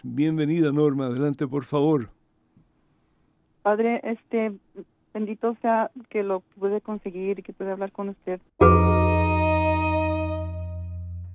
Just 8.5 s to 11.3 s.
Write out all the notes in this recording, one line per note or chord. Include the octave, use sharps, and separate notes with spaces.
F2 D#4 F#4 G#4 B4 D#5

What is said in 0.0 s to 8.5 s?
Bienvenida, Norma. Adelante, por favor. Padre, este, bendito sea que lo pude conseguir y que pude hablar con usted.